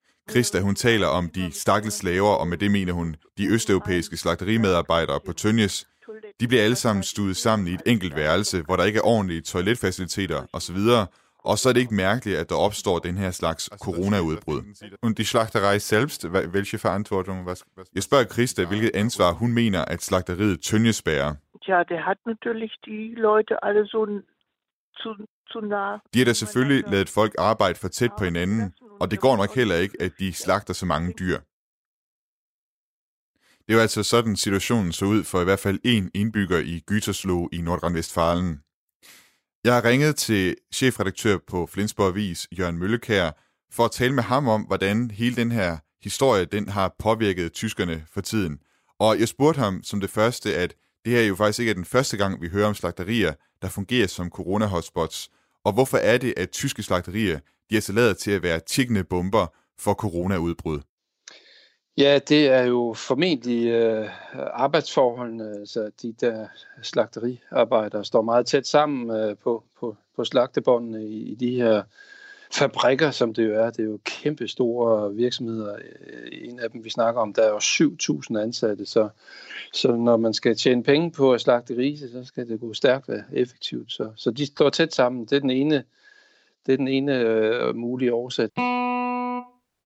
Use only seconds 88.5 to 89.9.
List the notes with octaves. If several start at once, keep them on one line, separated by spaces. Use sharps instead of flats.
B3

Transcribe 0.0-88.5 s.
Christa, hun taler om de stakkels slaver, og med det mener hun de østeuropæiske slagterimedarbejdere på Tønjes. De bliver alle sammen stuet sammen i et enkelt værelse, hvor der ikke er ordentlige toiletfaciliteter osv., og så er det ikke mærkeligt, at der opstår den her slags coronaudbrud. Und die Schlachterei selbst, welche Verantwortung? Was? Jeg spørger Christa, hvilket ansvar hun mener, at slagteriet Tønjes bærer. Ja, det hat natürlich die Leute alle so zu, zu nah. De har da selvfølgelig lavet folk arbejde for tæt på hinanden, og det går nok heller ikke, at de slagter så mange dyr. Det var altså sådan, situationen så ud for i hvert fald en indbygger i Gütersloh i Nordrhein-Westfalen. Jeg har ringet til chefredaktør på Flensborg Avis, Jørgen Møllekær, for at tale med ham om, hvordan hele den her historie den har påvirket tyskerne for tiden. Og jeg spurgte ham som det første, at det her jo faktisk ikke er den første gang, vi hører om slagterier, der fungerer som corona-hotspots. Og hvorfor er det, at tyske slagterier de er så lavet til at være tikkende bomber for coronaudbrud? Ja, det er jo formentlig øh, arbejdsforholdene, så de der slagteriarbejdere står meget tæt sammen øh, på, på, på slagtebåndene i, i de her fabrikker, som det jo er. Det er jo kæmpe store virksomheder. Øh, en af dem, vi snakker om, der er jo 7.000 ansatte, så, så når man skal tjene penge på at slagte rise, så skal det gå stærkt og effektivt. Så, så de står tæt sammen. Det er den ene det er den ene øh, mulige årsag.